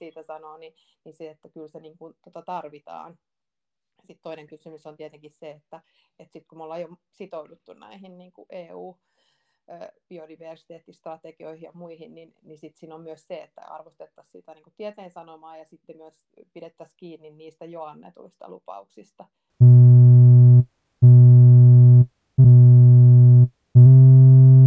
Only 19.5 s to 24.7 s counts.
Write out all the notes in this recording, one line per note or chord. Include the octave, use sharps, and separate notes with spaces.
B2
B2
C3
B2
B2
C3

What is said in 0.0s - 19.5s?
siitä sanoo, niin, niin se, että kyllä se niin kuin, tota tarvitaan. Sitten toinen kysymys on tietenkin se, että, että sitten kun me ollaan jo sitouduttu näihin niin kuin EU, biodiversiteettistrategioihin ja muihin, niin, niin sitten siinä on myös se, että arvostettaisiin sitä niin kuin tieteen sanomaa ja sitten myös pidettäisiin kiinni niistä jo annetuista lupauksista